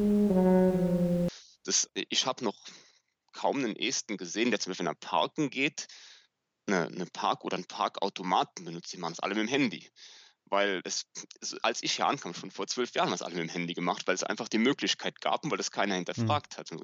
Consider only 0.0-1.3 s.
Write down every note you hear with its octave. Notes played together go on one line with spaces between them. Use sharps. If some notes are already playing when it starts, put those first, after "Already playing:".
Already playing: G#3
F#3
F3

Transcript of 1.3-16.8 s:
das, ich habe noch kaum einen Esten gesehen, der zum Beispiel nach Parken geht, eine, eine Park- oder einen Parkautomaten benutzt, die machen es alle mit dem Handy weil es, als ich hier ankam, schon vor zwölf Jahren, das alle mit dem Handy gemacht, weil es einfach die Möglichkeit gab und weil das keiner hinterfragt mhm. hat.